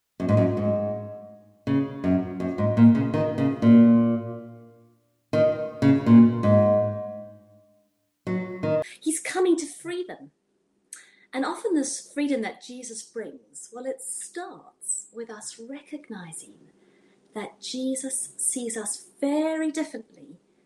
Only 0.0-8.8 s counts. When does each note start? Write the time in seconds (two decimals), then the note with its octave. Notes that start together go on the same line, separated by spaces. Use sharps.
0.20 F#2
0.29 G#2
0.37 F#2
0.57 G#2
1.67 C#3
2.04 F#2
2.40 F#2
2.58 G#2
2.77 A#2
2.95 C#3
3.14 D#3
3.38 C#3
3.62 A#2
5.33 D#3
5.82 C#3
6.06 A#2
6.43 G#2
8.27 F#3
8.63 D#3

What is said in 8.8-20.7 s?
He's coming to free them. And often, this freedom that Jesus brings, well, it starts with us recognizing that Jesus sees us very differently